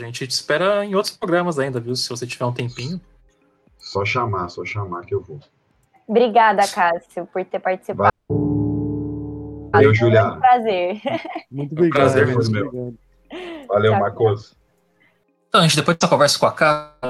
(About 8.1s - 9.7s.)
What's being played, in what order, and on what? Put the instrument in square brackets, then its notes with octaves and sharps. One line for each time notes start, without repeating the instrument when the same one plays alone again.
[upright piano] D2 A2 D3 E3 G#3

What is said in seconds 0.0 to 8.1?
A gente te espera em outros programas ainda, viu? Se você tiver um tempinho. Só chamar, só chamar que eu vou. Obrigada, Cássio, por ter participado.